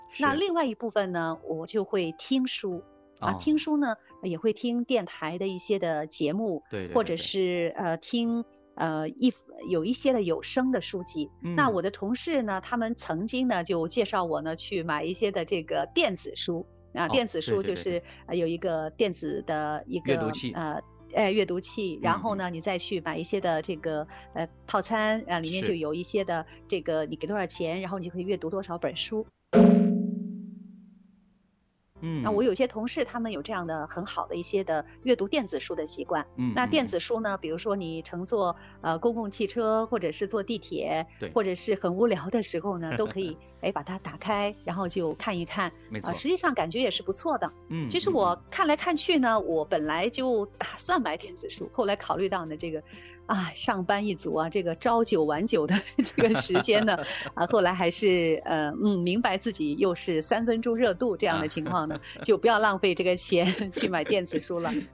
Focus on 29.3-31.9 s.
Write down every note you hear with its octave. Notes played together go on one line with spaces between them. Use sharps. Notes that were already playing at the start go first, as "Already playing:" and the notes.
F#3 G#3 A#3 G#4 A4 C5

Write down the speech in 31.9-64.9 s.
嗯，那我有些同事他们有这样的很好的一些的阅读电子书的习惯。嗯，那电嗯子书呢，比如说你乘坐呃公共汽车，或者是坐地铁对，或者是很无聊的时候呢，都可以 哎把它打开，然后就看一看。没错啊，，实际上感觉也是不错的。嗯，其实嗯我看来看去呢，我本来就打算买电子书，后来考虑到呢这个啊，上班一族啊，这个朝九晚九的 这个时间呢，啊，后来还是呃嗯，明白自己又是三分钟热度这样的情况呢， 就不要浪费这个钱去买电子书了